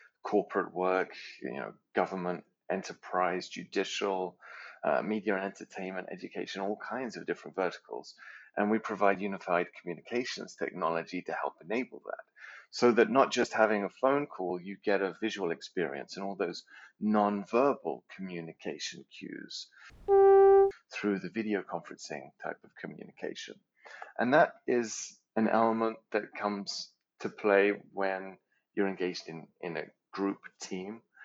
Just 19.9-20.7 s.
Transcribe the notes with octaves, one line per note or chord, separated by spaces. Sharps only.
G4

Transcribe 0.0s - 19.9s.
corporate work, you know, government, enterprise, judicial, uh, media and entertainment, education, all kinds of different verticals. And we provide unified communications technology to help enable that. So that not just having a phone call, you get a visual experience and all those non-verbal communication cues